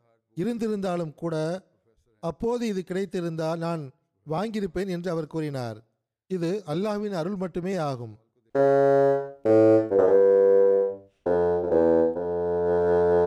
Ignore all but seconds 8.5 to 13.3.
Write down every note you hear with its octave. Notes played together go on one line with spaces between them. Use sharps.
C#3
A2
G2
F#2
G2
F2
F2
E2
F2